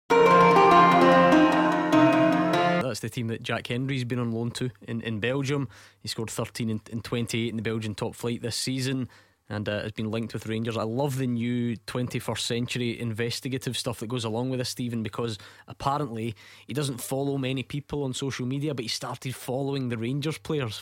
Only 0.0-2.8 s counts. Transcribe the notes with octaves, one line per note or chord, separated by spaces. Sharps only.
F2 A#4
F3 C5
A#4
F3
G4
F2 F4
F2
C4
F3
F3 D#4
F2
F2
C3 D#4
F2
F2
F3 F4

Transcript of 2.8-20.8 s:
That's the team that Jack Hendry's been on loan to in, in Belgium. He scored 13 and, and 28 in the Belgian top flight this season and uh, has been linked with Rangers. I love the new 21st century investigative stuff that goes along with this, Stephen, because apparently he doesn't follow many people on social media, but he started following the Rangers players,